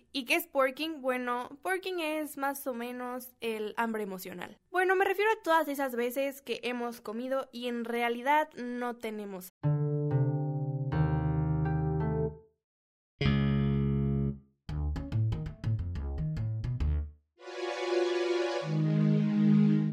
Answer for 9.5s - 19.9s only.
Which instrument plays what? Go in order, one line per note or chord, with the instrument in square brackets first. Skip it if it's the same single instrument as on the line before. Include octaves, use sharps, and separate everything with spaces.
[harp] D3
C3
D#2
G4
A3
[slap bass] C#2 C#3
[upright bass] D2
C#4
A2
D#3
A3
A2
F2
C#2
D#3
A2
B2
D2
[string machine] F4 F#4 B4 C#5 D5 G#5
D#3 G#3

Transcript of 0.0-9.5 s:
¿Y qué es porking? Bueno, porking es más o menos el hambre emocional. Bueno, me refiero a todas esas veces que hemos comido y en realidad no tenemos